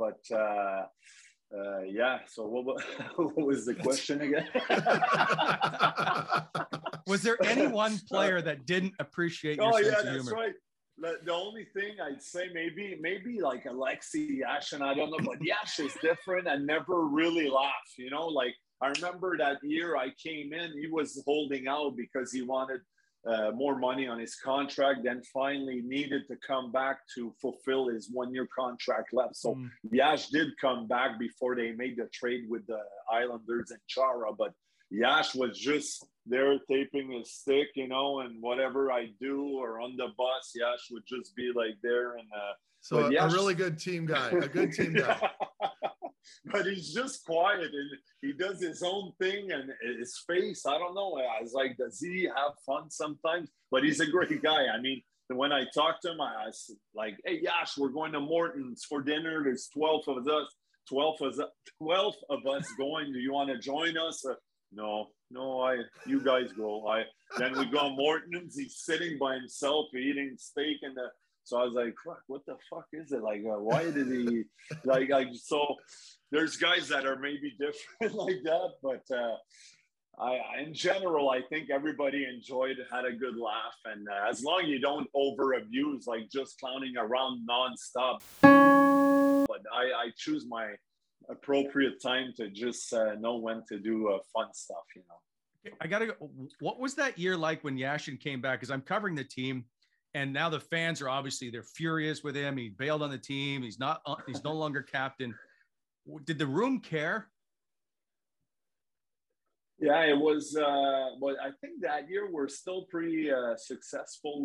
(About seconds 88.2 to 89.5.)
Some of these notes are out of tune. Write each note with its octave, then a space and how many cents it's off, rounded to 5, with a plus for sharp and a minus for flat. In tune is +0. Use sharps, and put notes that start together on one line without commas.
C#4 +10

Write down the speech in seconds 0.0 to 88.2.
But uh, uh, yeah. So what, what was the question again? was there any one player that didn't appreciate your oh, sense yeah, of that's right. The, the, only thing I'd say maybe maybe like Alexei Yashin I don't know, but Yash is different and never really laughs. You know, like I remember that year I came in, he was holding out because he wanted uh, more money on his contract, then finally needed to come back to fulfill his one year contract left. So mm. Yash did come back before they made the trade with the Islanders and Chara, but Yash was just there taping his stick, you know, and whatever I do or on the bus, Yash would just be like there. And uh, so a, Yash, a really good team guy, a good team guy. but he's just quiet and he does his own thing and his face i don't know i was like does he have fun sometimes? But he's a great guy. I mean when i talked to him i was like hey yash we're going to morton's for dinner. There's 12 of us 12 of us 12 of us going. Do you want to join us? Uh, no no i you guys go. I then we go to morton's. He's sitting by himself eating steak and the so I was like, fuck, what the fuck is it? Like, uh, why did he, like, like, so there's guys that are maybe different like that, but uh, I, in general, I think everybody enjoyed, had a good laugh, and uh, as long as you don't over abuse, like just clowning around nonstop.